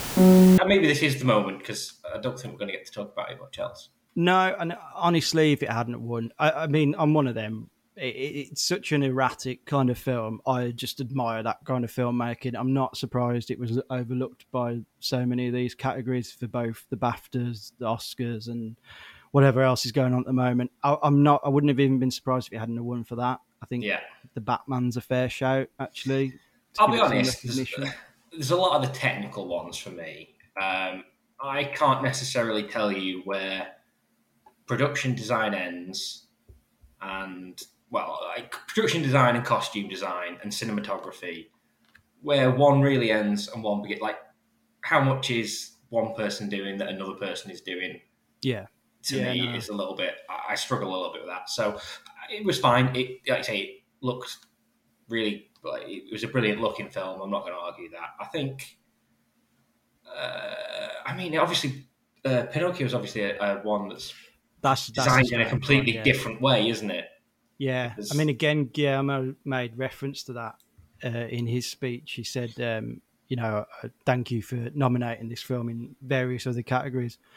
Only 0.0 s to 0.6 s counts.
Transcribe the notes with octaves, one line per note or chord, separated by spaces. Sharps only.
F#3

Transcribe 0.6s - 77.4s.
that maybe this is the moment because I don't think we're going to get to talk about it much else. No, and honestly, if it hadn't won, I, I mean, I'm one of them. It, it, it's such an erratic kind of film. I just admire that kind of filmmaking. I'm not surprised it was overlooked by so many of these categories for both the BAFTAs, the Oscars, and whatever else is going on at the moment. I, I'm not. I wouldn't have even been surprised if it hadn't won for that. I think Yeah. the Batman's a fair shout, actually. I'll be honest. There's, there's a lot of the technical ones for me. Um, I can't necessarily tell you where production design ends, and well, like production design and costume design and cinematography, where one really ends and one begins. Like, how much is one person doing that another person is doing? Yeah, to Yeah, me no. is a little bit. I struggle a little bit with that. So it was fine. It like I say, it looked really. Like, it was a brilliant looking film. I'm not going to argue that. I think. Uh, I mean, obviously, uh, Pinocchio is obviously a, a one that's that's, that's designed in a completely one, yeah. different way, isn't it? Yeah, I mean, again, Guillermo made reference to that uh, in his speech. He said, um, "You know, uh, thank you for nominating this film in various other categories,"